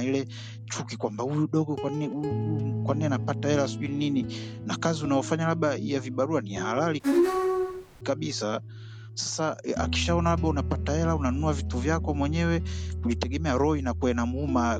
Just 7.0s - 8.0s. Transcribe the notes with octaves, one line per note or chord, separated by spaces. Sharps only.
C#4
F4
F#4